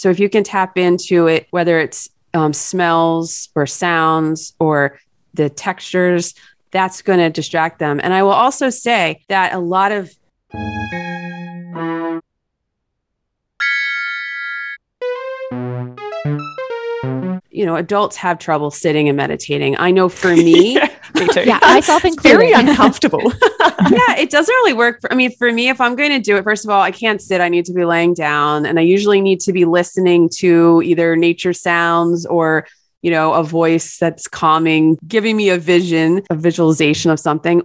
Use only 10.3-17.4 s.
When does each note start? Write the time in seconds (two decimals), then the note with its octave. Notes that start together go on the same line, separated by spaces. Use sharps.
10.54 E2 G#2 A3 G#5
10.92 F3 A#6 C#7
11.75 E3 B5
13.60 F6 G#6 A6 B6 C#7
15.02 B4
15.15 C5
15.51 B2
15.97 G#4
16.12 E5
16.25 D3
16.39 E6
16.58 C5
16.70 A#4
16.83 A#4
17.03 C3
17.22 F#3